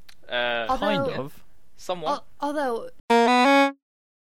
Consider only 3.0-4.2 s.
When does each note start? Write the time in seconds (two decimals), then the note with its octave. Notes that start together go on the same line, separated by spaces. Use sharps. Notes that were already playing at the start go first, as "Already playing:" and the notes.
3.10 A#3
3.27 B3
3.45 C#4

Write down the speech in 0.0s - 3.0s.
Uh, Although- kind of. somewhat. Al- although,